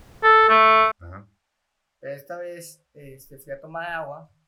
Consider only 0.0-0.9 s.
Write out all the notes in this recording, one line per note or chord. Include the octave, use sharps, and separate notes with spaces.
A4
A3